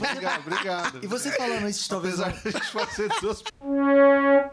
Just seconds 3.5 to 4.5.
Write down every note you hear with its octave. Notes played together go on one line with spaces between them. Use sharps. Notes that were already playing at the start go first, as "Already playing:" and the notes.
C#4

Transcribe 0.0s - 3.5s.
Obrigado, obrigado. E você falando isso, talvez. Apesar de a gente fazer duas.